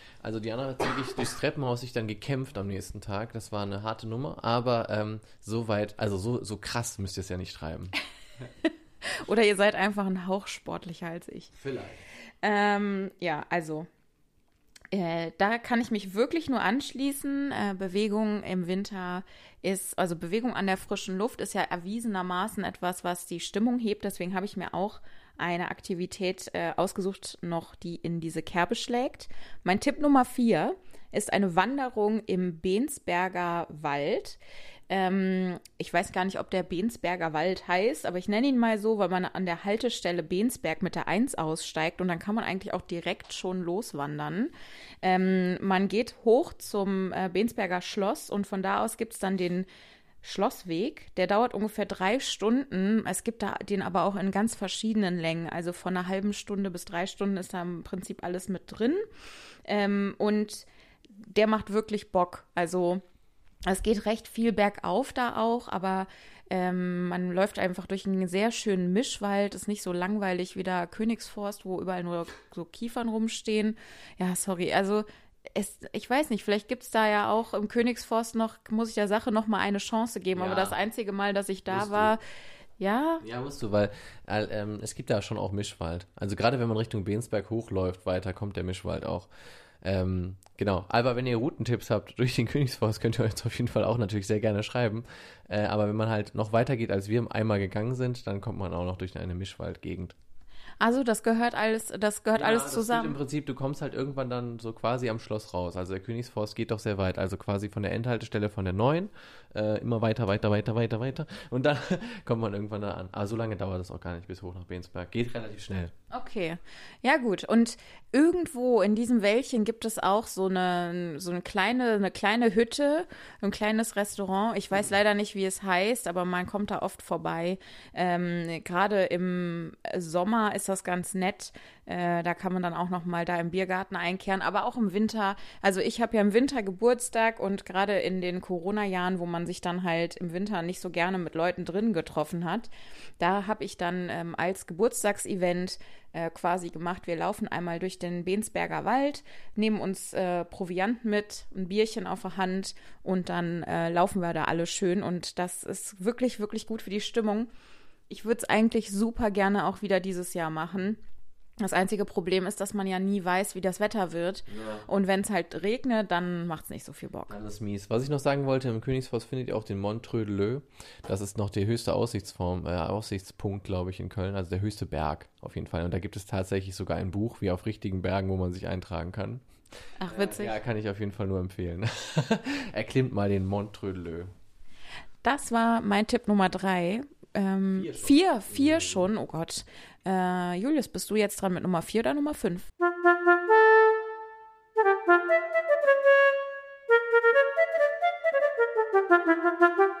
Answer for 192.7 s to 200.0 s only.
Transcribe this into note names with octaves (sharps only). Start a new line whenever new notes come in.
F4
F4
F4
A4
A4
G4
F4
E5
E5
D5
D5
C#5
C#5
A#4
A#4
A#4
C#5
E5
E5
D5
F5
E5
C#5
D5
A#4
A4
G4
F4
E4
F4
F4
G4